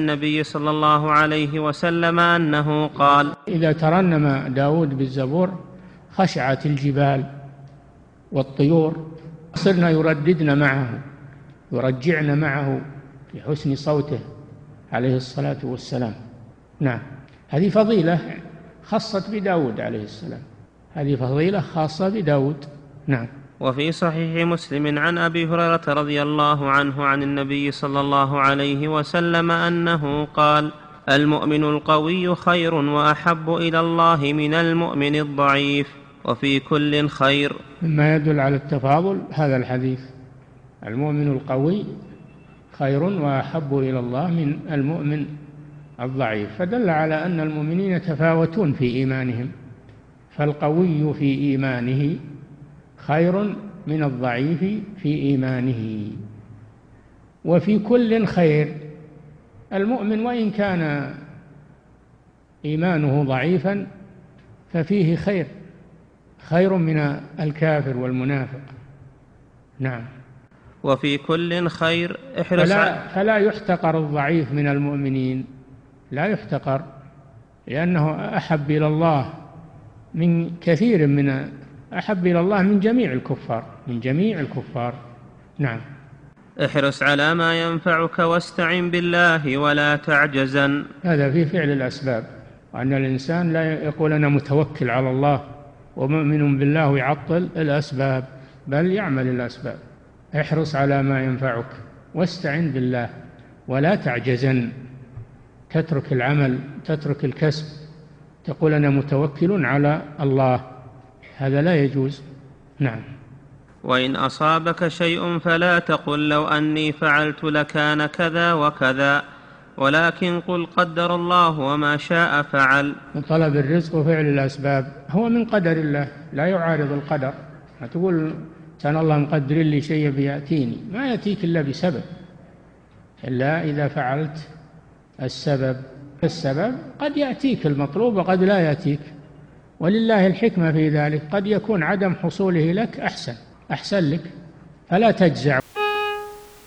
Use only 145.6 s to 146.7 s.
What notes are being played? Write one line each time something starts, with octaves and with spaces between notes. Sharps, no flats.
G#4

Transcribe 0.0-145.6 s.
النبي صلى الله عليه وسلم أنه قال إذا ترنم داود بالزبور خشعت الجبال والطيور صرنا يرددن معه يرجعن معه في حسن صوته عليه الصلاة والسلام. نعم. هذه فضيلة خصت بداود عليه السلام. هذه فضيلة خاصة بداود. نعم. وفي صحيح مسلم عن أبي هريرة رضي الله عنه عن النبي صلى الله عليه وسلم أنه قال المؤمن القوي خير وأحب إلى الله من المؤمن الضعيف وفي كل خير. مما يدل على التفاضل هذا الحديث. المؤمن القوي خير وأحب إلى الله من المؤمن الضعيف. فدل على أن المؤمنين يتفاوتون في إيمانهم. فالقوي في إيمانه خير من الضعيف في إيمانه. وفي كل خير المؤمن وإن كان إيمانه ضعيفا ففيه خير خير من الكافر والمنافق. نعم. وفي كل خير احرص فلا, فلا يحتقر الضعيف من المؤمنين. لا يحتقر لأنه أحب إلى الله. من كثير من أحب إلى الله من جميع الكفار من جميع الكفار. نعم. احرص على ما ينفعك واستعن بالله ولا تعجزن. هذا في فعل الأسباب وأن الإنسان لا يقول أنا متوكل على الله ومؤمن بالله ويعطل الأسباب بل يعمل الأسباب. احرص على ما ينفعك واستعن بالله ولا تعجزن. تترك العمل تترك الكسب تقول أنا متوكل على الله. هذا لا يجوز. نعم. وإن أصابك شيء فلا تقل لو أني فعلت لكان كذا وكذا ولكن قل قدر الله وما شاء فعل. طلب الرزق وفعل الأسباب. هو من قدر الله لا يعارض القدر. ما تقول كان الله مقدر لي شيء بيأتيني ما يأتيك إلا بسبب. إلا إذا فعلت السبب. السبب قد يأتيك المطلوب وقد لا يأتيك. ولله الحكمة في ذلك قد يكون عدم حصوله لك أحسن أحسن لك. فلا تجزع